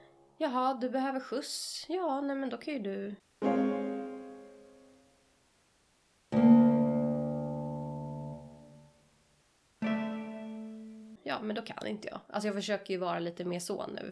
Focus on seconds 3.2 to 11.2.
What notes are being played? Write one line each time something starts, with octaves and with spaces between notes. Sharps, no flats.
G#3 C4 C#5 F5
D2 A#3
A3 D5 E5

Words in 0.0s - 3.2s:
Jaha, du behöver skjuts. Ja, nej men då kan ju du.